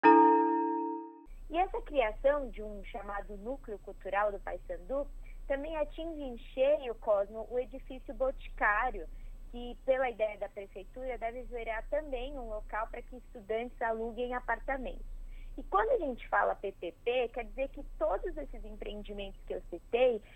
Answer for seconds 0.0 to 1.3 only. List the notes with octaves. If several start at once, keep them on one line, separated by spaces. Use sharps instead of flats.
D4 E4 A4 A#5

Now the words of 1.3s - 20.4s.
E essa criação de um chamado núcleo cultural do Paysandu também atinge em cheio, Cosmo, o edifício boticário, que, pela ideia da prefeitura, deve virar também um local para que estudantes aluguem apartamentos. E quando a gente fala PPP, quer dizer que todos esses empreendimentos que eu citei,